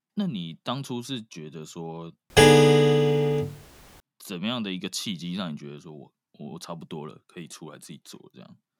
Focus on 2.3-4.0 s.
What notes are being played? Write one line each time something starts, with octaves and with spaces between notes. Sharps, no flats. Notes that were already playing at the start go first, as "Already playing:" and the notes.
D3 B3 D#4 G#4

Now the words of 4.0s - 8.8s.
怎么样的一个契机让你觉得说我我差不多了，可以出来自己做这样？